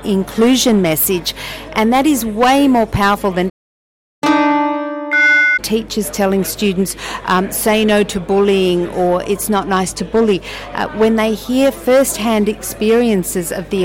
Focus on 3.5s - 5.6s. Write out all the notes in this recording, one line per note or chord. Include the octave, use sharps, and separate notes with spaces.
D4 D#4
F#6 C7